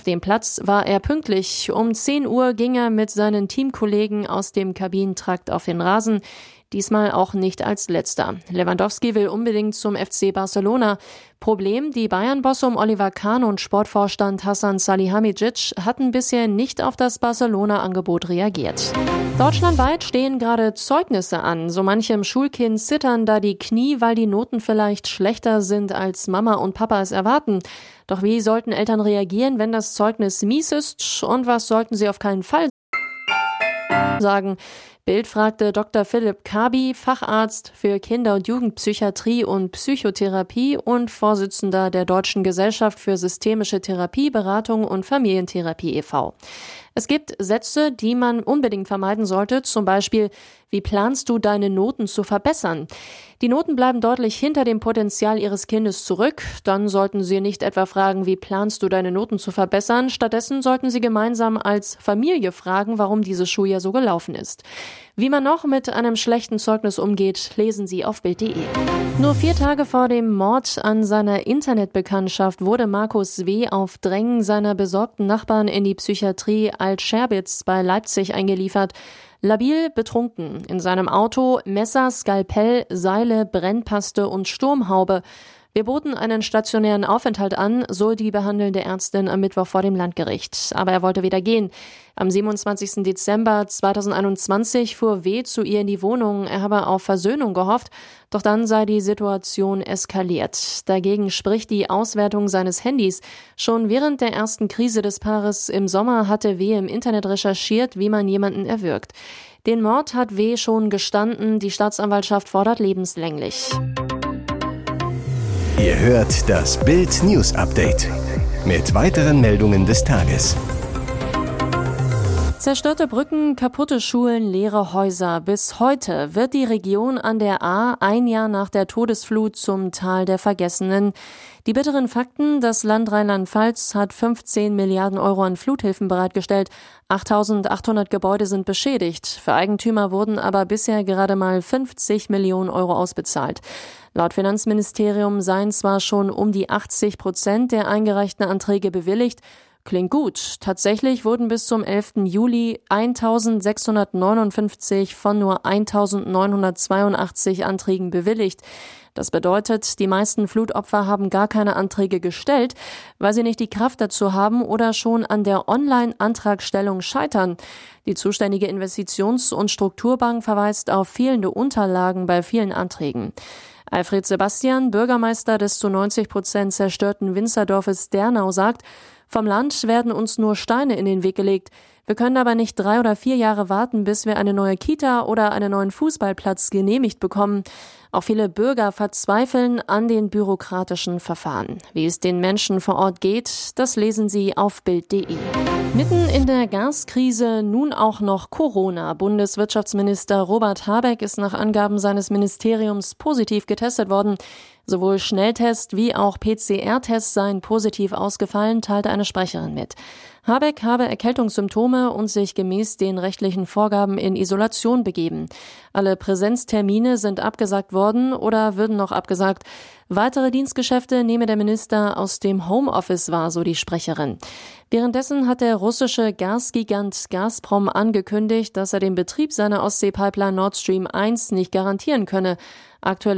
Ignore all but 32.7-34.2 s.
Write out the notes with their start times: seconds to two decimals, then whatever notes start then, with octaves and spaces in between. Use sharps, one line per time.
32.93 E6 C7
33.28 G5 A5 F6 D7 F7
33.60 E5 A6 C7 D#7
33.90 G2 C3 F5 B6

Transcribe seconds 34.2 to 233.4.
sagen? Bild fragte Dr. Philipp Kabi, Facharzt für Kinder- und Jugendpsychiatrie und Psychotherapie und Vorsitzender der Deutschen Gesellschaft für systemische Therapie, Beratung und Familientherapie e.V. Es gibt Sätze, die man unbedingt vermeiden sollte, zum Beispiel, wie planst du deine Noten zu verbessern? Die Noten bleiben deutlich hinter dem Potenzial Ihres Kindes zurück. Dann sollten Sie nicht etwa fragen, wie planst du deine Noten zu verbessern? Stattdessen sollten Sie gemeinsam als Familie fragen, warum dieses Schuljahr so gelaufen ist. Wie man noch mit einem schlechten Zeugnis umgeht, lesen Sie auf Bild.de. Nur vier Tage vor dem Mord an seiner Internetbekanntschaft wurde Markus W. auf Drängen seiner besorgten Nachbarn in die Psychiatrie Alt-Scherbitz bei Leipzig eingeliefert. Labil betrunken, in seinem Auto Messer, Skalpell, Seile, Brennpaste und Sturmhaube. Wir boten einen stationären Aufenthalt an, so die behandelnde Ärztin am Mittwoch vor dem Landgericht. Aber er wollte wieder gehen. Am 27. Dezember 2021 fuhr W. zu ihr in die Wohnung. Er habe auf Versöhnung gehofft, doch dann sei die Situation eskaliert. Dagegen spricht die Auswertung seines Handys. Schon während der ersten Krise des Paares im Sommer hatte W. im Internet recherchiert, wie man jemanden erwürgt. Den Mord hat W. schon gestanden. Die Staatsanwaltschaft fordert lebenslänglich. Ihr hört das Bild News Update mit weiteren Meldungen des Tages. Zerstörte Brücken, kaputte Schulen, leere Häuser. Bis heute wird die Region an der A ein Jahr nach der Todesflut zum Tal der Vergessenen. Die bitteren Fakten, das Land Rheinland-Pfalz hat 15 Milliarden Euro an Fluthilfen bereitgestellt. 8800 Gebäude sind beschädigt. Für Eigentümer wurden aber bisher gerade mal 50 Millionen Euro ausbezahlt. Laut Finanzministerium seien zwar schon um die 80 Prozent der eingereichten Anträge bewilligt, Klingt gut. Tatsächlich wurden bis zum 11. Juli 1659 von nur 1982 Anträgen bewilligt. Das bedeutet, die meisten Flutopfer haben gar keine Anträge gestellt, weil sie nicht die Kraft dazu haben oder schon an der Online-Antragstellung scheitern. Die zuständige Investitions- und Strukturbank verweist auf fehlende Unterlagen bei vielen Anträgen. Alfred Sebastian, Bürgermeister des zu 90 Prozent zerstörten Winzerdorfes Dernau, sagt, vom Land werden uns nur Steine in den Weg gelegt. Wir können aber nicht drei oder vier Jahre warten, bis wir eine neue Kita oder einen neuen Fußballplatz genehmigt bekommen. Auch viele Bürger verzweifeln an den bürokratischen Verfahren. Wie es den Menschen vor Ort geht, das lesen Sie auf Bild.de. Mitten in der Gaskrise nun auch noch Corona. Bundeswirtschaftsminister Robert Habeck ist nach Angaben seines Ministeriums positiv getestet worden. Sowohl Schnelltest wie auch PCR-Tests seien positiv ausgefallen, teilte eine Sprecherin mit. Habeck habe Erkältungssymptome und sich gemäß den rechtlichen Vorgaben in Isolation begeben. Alle Präsenztermine sind abgesagt worden oder würden noch abgesagt. Weitere Dienstgeschäfte nehme der Minister aus dem Homeoffice wahr, so die Sprecherin. Währenddessen hat der russische Gasgigant Gazprom angekündigt, dass er den Betrieb seiner Ostseepipeline Nord Stream 1 nicht garantieren könne. Aktuell